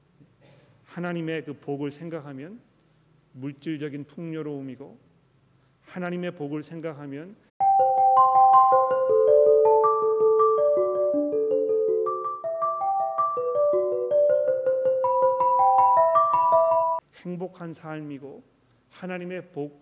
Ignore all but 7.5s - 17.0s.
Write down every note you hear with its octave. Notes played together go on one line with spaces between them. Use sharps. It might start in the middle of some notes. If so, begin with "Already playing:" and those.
G5
C5
G5
C6
G5
C6
C5
C5
A4
D5
A4
A5
D6
A4
A4
D6
D5
F#4
D5
D4
A4
C5
A4
F#4
D6
D6
E5
D6
G5
E5
D6
B4
D5
F#4
B4
D5
C5
C5
C5
C5
B5
C5
B5
G5
B5
E5
D6
B5
E5
B5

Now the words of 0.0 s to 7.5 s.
하나님의 그 복을 생각하면 물질적인 풍요로움이고 하나님의 복을 생각하면